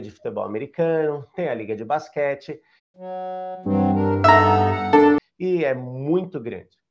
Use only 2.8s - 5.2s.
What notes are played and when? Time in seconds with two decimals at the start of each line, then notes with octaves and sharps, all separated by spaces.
2.97 F#3
3.66 G2 E3 F#3 C4
3.95 D4 A#4
4.24 B3 D#4 A4 E5 A#5
4.72 F#5
4.93 D4 A4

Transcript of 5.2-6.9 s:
e é muito grande.